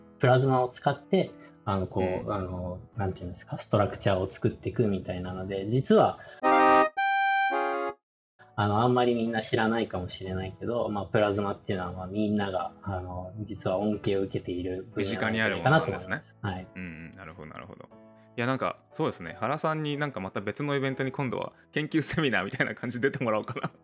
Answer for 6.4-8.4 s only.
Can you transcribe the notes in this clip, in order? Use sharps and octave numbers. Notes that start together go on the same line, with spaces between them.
C4 D#4 G4 D#5
F5
D#5
G5
C#4 F4 G#4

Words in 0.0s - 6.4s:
プラズマを使って、あの、こう、あの、なんていうんですか、ストラクチャーを作っていくみたいなので、実は、